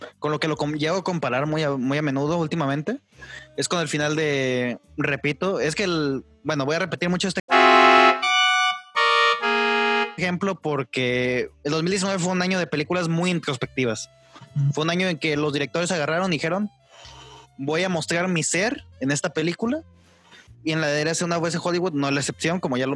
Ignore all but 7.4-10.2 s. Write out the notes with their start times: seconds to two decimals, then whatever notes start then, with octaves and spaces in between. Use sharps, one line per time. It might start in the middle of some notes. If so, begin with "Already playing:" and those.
7.51 C4 F4 F#4 G#4 E5
8.22 F#5 D6 F#6
8.96 A#4 D5 D#5 C#6
9.42 A#3 G#4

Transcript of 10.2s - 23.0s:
ejemplo porque el 2019 fue un año de películas muy introspectivas. Fue un año en que los directores agarraron y dijeron, voy a mostrar mi ser en esta película. Y en la de una vez de Hollywood, no es la excepción, como ya lo